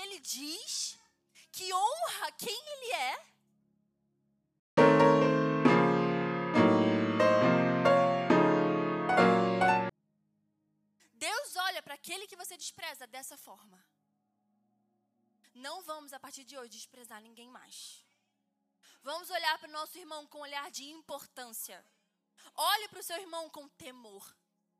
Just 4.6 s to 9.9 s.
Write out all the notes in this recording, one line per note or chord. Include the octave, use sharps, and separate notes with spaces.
D#3 A3 C4 A#4 C#5
A#4 C#5
C5
C#3 F3 A#3
A2 F#3 A#3 D#4
C5 D#5
C3 F3 A#3
C#5 F5
C#3 F3 A3 D#4
F#5
A#2 F#3 A#3 C#4 C#5 F5
F#5
A5